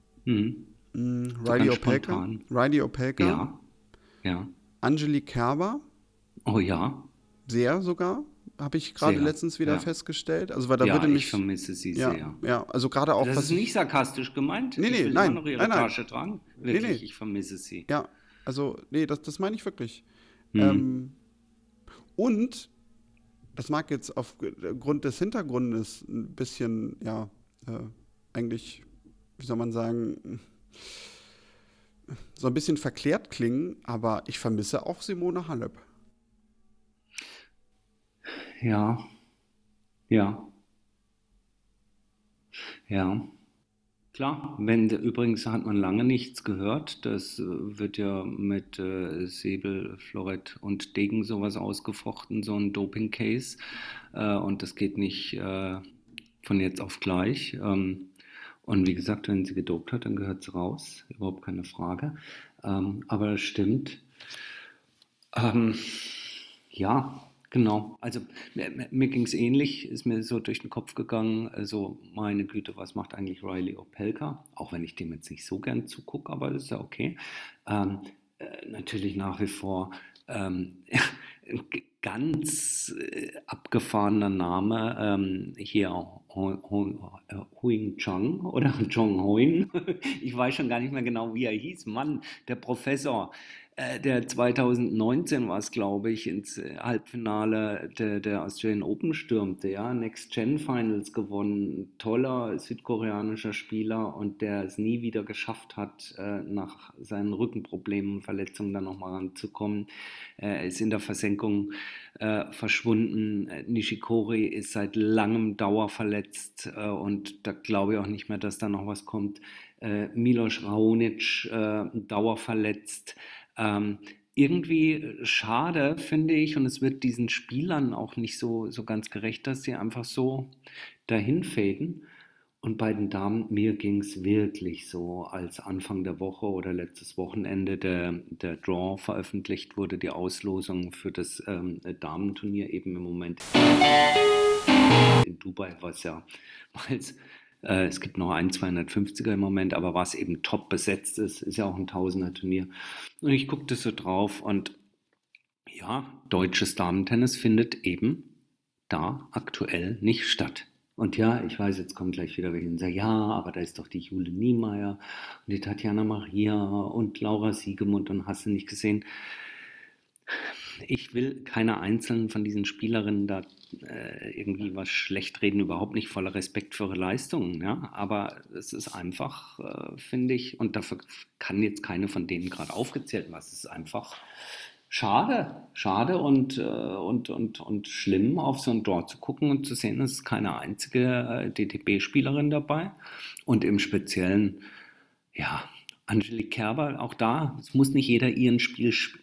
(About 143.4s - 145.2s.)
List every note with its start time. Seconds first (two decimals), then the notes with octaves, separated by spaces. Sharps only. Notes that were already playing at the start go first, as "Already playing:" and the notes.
143.55 A3 B3 D4 F#4 D5
143.81 D5 F#5
144.16 G#4
144.68 C4 D4 D#4
144.90 B2 G#4 A#4